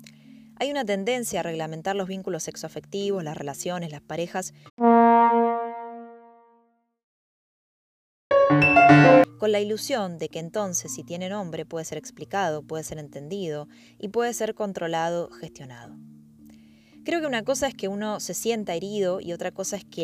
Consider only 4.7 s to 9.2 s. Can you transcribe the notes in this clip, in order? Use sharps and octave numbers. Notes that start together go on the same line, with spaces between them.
A#3
C#5
D3
E7
F5
D3
C4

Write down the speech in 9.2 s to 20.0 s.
con la ilusión de que entonces si tiene nombre puede ser explicado, puede ser entendido y puede ser controlado, gestionado. Creo que una cosa es que uno se sienta herido y otra cosa es que